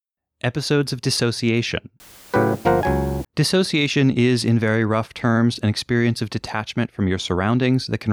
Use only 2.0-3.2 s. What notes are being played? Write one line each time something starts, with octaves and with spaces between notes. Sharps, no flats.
A2 C#3 F#3 G4 B4
G1 F3 A#3 A#4 C5 F#5
C#2 F#3 G#5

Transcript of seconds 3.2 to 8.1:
Dissociation is, in very rough terms, an experience of detachment from your surroundings that can